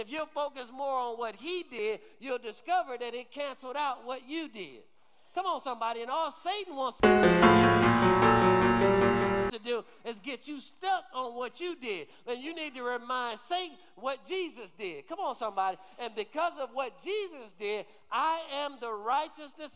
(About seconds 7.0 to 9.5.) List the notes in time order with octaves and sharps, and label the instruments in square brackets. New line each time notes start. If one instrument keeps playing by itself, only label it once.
[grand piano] G#3 F#4
F3
A2 F4
A2
A#2
F#3
A#2 A4
F#3
A#2
G3
A#2
G3